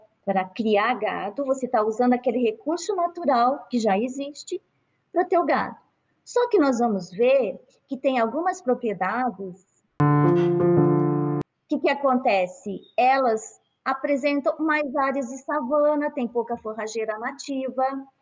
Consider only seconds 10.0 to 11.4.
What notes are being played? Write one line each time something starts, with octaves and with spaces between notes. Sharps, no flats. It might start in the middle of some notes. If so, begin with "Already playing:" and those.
Already playing: D3
F3
F3
D3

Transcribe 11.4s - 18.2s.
que que acontece? Elas apresentam mais áreas de savana, tem pouca forrageira nativa,